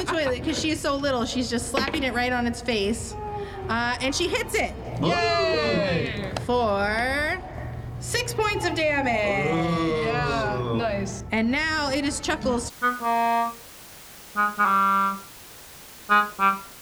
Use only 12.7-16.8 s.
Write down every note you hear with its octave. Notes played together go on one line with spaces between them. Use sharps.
B3
A#3
G#3
G#3
G3
G#3
G3